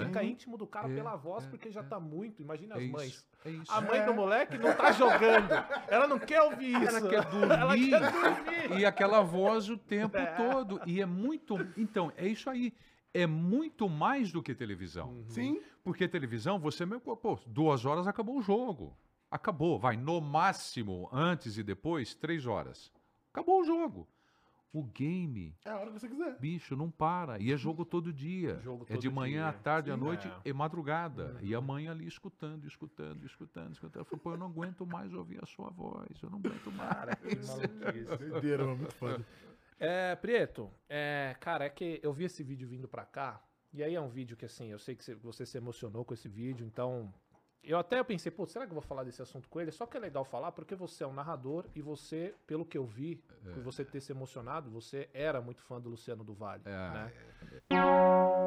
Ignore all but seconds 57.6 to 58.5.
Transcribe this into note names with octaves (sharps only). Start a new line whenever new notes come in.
F#3 C#4